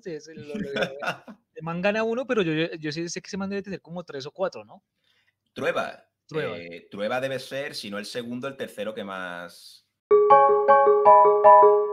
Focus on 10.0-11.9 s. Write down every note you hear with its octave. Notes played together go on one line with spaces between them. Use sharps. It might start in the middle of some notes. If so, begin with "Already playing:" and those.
G#4
C#5 G#5 C#6
G#4
C#5 G#5 C#6
G#4
D#5 G#5 B5
G#4
D#5 G#5 B5
G#4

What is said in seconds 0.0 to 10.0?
Sí, lo, lo, el man gana uno, pero yo, yo, sí sé que ese man debe tener como tres o cuatro, ¿no? Trueba. Trueba. Eh, Trueba debe ser, si no el segundo, el tercero que más.